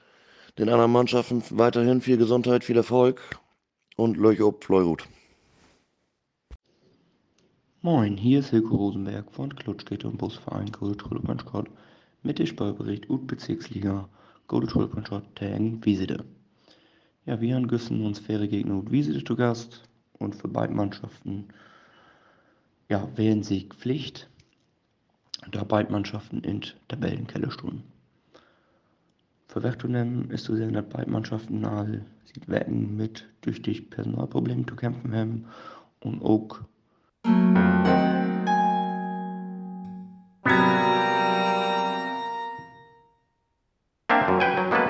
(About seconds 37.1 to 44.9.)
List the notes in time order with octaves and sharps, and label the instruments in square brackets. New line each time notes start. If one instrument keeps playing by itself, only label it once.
[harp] F#3 A3 A#3
[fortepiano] F2
[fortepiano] D#3 C4 [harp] F#5
[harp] G#5
[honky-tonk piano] C3 F#3 G#6 [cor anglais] G3 [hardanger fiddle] A#3 A#5 [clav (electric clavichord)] B3
[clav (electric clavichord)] A#3 C4 D4 E5 F5 G5
F#2
B4 G5 G#5
F#3
G#3 A#3 B3 C#4 A4 B4